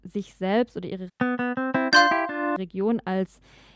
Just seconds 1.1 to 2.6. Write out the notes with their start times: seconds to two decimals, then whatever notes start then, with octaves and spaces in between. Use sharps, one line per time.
1.21 B3
1.39 B3
1.57 C4
1.74 C4 E4
1.93 D4 F4 F5 C6 G6
2.11 E4 G4
2.29 D4 F4